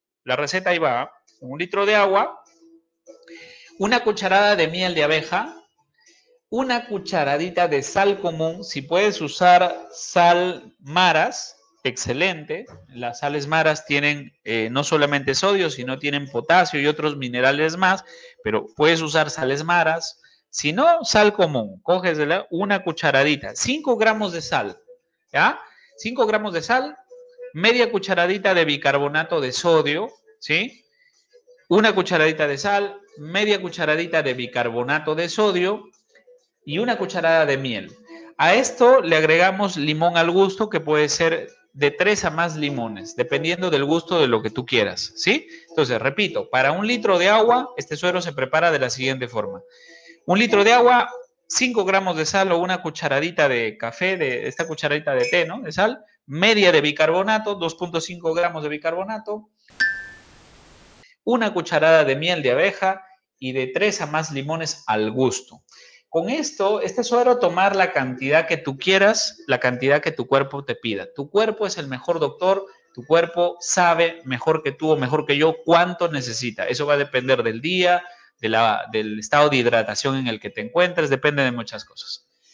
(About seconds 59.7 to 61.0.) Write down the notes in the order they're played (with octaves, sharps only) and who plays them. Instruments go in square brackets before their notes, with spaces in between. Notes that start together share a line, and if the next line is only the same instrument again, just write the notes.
[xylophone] G6 A6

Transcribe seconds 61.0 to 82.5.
una cucharada de miel de abeja y de 3 a más limones al gusto. Con esto, este suero tomar la cantidad que tú quieras, la cantidad que tu cuerpo te pida. Tu cuerpo es el mejor doctor, tu cuerpo sabe mejor que tú o mejor que yo cuánto necesita. Eso va a depender del día, del estado de hidratación en el que te encuentres, depende de muchas cosas.